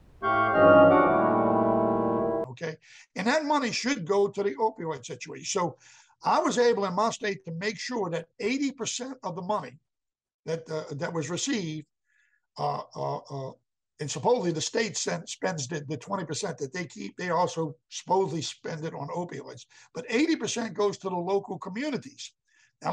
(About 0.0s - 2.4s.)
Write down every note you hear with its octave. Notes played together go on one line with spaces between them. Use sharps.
A2 A3 G4 F5 C#6 G6
G2 E3 F3 C#4 D#5 F6
D4 F#4 F#5 D6
A#2 D#3 G3 A3 E4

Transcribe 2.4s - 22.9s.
Okay, and that money should go to the opioid situation. So. I was able in my state to make sure that 80% of the money that uh, that was received, uh, uh, uh, and supposedly the state sent, spends the, the 20% that they keep. They also supposedly spend it on opioids, but 80% goes to the local communities. Now,